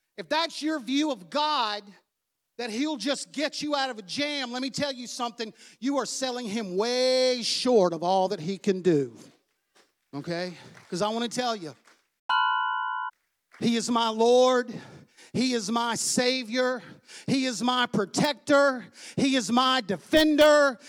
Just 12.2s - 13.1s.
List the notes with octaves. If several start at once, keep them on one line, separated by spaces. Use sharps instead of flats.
A5 B5 C6 F6 F#6 F#7